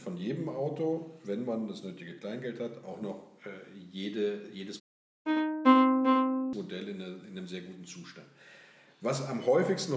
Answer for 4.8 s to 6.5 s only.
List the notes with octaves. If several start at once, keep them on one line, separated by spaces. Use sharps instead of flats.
D#4
C4
C4